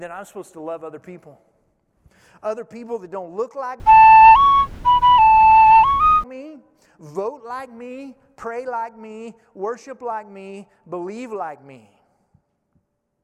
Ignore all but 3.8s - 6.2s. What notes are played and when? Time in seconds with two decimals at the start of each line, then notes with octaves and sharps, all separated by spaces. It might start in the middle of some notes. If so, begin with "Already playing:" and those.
3.87 A5
4.36 C#6
4.85 B5
5.02 B5
5.18 A5
5.84 C#6
6.00 D#6